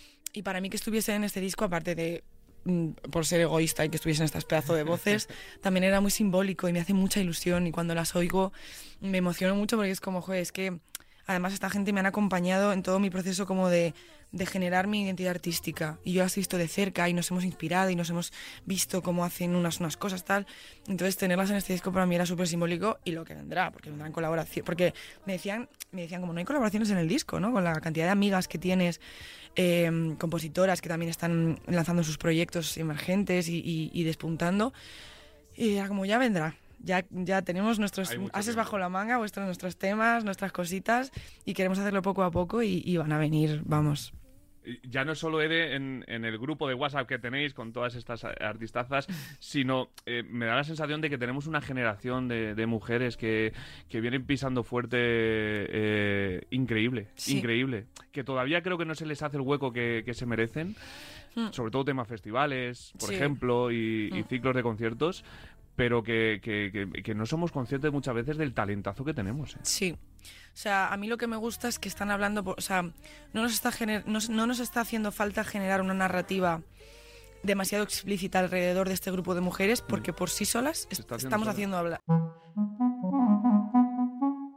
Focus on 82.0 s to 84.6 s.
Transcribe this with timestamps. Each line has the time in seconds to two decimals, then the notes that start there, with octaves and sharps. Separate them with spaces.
82.09 E3
82.56 G#3
82.80 B3
83.03 F#3
83.12 C#4
83.20 B3
83.27 G#3
83.44 B3
83.50 G#3
83.74 B3
83.97 B3
84.21 C#4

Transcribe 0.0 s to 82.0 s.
Y para mí que estuviese en este disco, aparte de por ser egoísta y que estuviesen estas pedazos de voces, también era muy simbólico y me hace mucha ilusión y cuando las oigo me emociono mucho porque es como, joder, es que además esta gente me han acompañado en todo mi proceso como de, de, generar mi identidad artística y yo las he visto de cerca y nos hemos inspirado y nos hemos visto cómo hacen unas, unas cosas tal. Entonces tenerlas en este disco para mí era súper simbólico y lo que vendrá, porque vendrán colaboración, porque me decían, me decían como no hay colaboraciones en el disco, ¿no? Con la cantidad de amigas que tienes Em, compositoras que también están lanzando sus proyectos emergentes y, despuntando. Y ya como ya vendrá, ya, ya tenemos nuestros ases bajo la manga, vuestros, nuestros temas, nuestras cositas y queremos hacerlo poco a poco y van a venir, vamos, ya no solo Ede en, el grupo de WhatsApp que tenéis con todas estas artistazas, sino eh, me da la sensación de que tenemos una generación de, mujeres que, vienen pisando fuerte eh, increíble, increíble. Que todavía creo que no se les hace el hueco que, se merecen. Hmm. Sobre todo temas festivales, por ejemplo, y, y, hmm. ciclos de conciertos, pero que, que, que, no somos conscientes muchas veces del talentazo que tenemos. ¿eh? Sí. O sea, a mí lo que me gusta es que están hablando, o sea, no nos, está no, no nos está haciendo falta generar una narrativa demasiado explícita alrededor de este grupo de mujeres porque por sí solas estamos haciendo hablar,